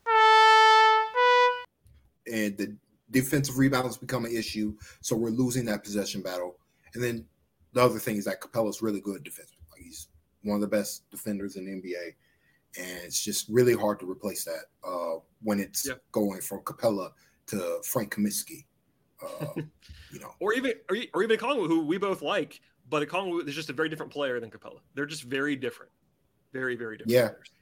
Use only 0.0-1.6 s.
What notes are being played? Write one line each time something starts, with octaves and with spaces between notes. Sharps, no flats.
A4
B4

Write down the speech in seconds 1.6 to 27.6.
And the defensive rebounds become an issue. So we're losing that possession battle. And then the other thing is that Capela's really good defensively. Like he's one of the best defenders in the NBA. And it's just really hard to replace that uh, when it's yeah. going from Capela to Frank Kaminsky. Uh, you know, or even or, or even Okongwu, who we both like, but Okongwu is just a very different player than Capela. They're just very different, very very different. Yeah, players.